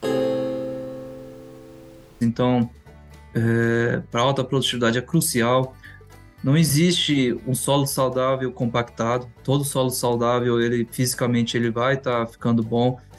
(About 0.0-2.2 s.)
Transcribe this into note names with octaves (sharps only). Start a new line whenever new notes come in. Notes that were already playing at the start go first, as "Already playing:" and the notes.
A2 C3 G#4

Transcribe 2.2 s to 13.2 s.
Então, é, para alta produtividade é crucial. Não existe um solo saudável compactado. Todo solo saudável, ele fisicamente ele vai estar tá ficando bom.